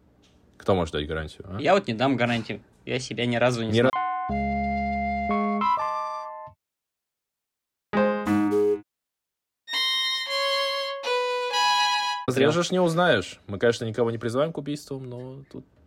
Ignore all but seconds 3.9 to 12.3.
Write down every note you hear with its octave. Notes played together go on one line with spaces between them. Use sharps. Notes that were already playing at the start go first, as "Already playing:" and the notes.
F#5 C6
C#2 G#3 F5
G#3 C#6
B5 C6 E6
D#5 A5 C6 D6
G#3 C5
G#2 D#4
G#4
C6 A#6
C#5 C6
B4
G#5 B5